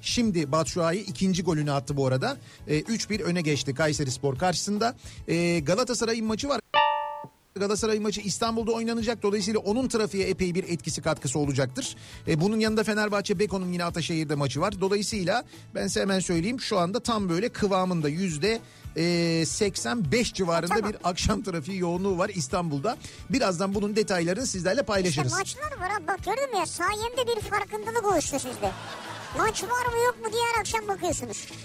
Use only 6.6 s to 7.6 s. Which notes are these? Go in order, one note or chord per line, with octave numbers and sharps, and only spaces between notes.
D5 A5 A#5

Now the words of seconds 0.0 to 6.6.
Şimdi Batshuayi ikinci golünü attı bu arada. Ee, 3-1 öne geçti Kayseri Spor karşısında. Ee, Galatasaray'ın maçı var.